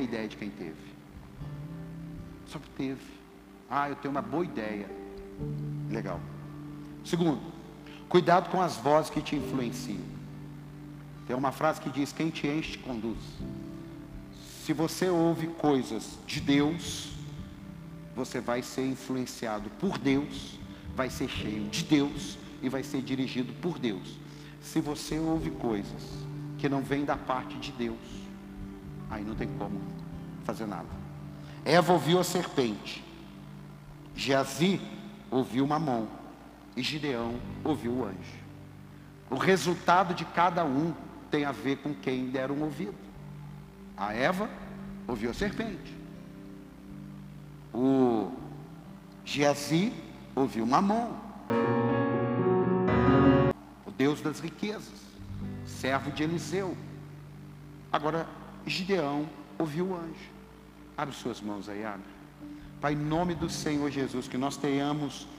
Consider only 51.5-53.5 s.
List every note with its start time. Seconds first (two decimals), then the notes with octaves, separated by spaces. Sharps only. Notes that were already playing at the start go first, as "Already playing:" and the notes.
Already playing: A#2 A#3 C#4
51.64 B2
51.89 C#4
52.14 B2
52.39 F#3
52.63 F#3
52.87 D#2 B2 B3
53.06 C#3 C#4
53.13 D#2
53.25 C#3 C#4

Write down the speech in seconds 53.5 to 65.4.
o Deus das riquezas, servo de Eliseu. Agora, Gideão ouviu o anjo. Abre suas mãos aí, abre. Pai, em nome do Senhor Jesus, que nós tenhamos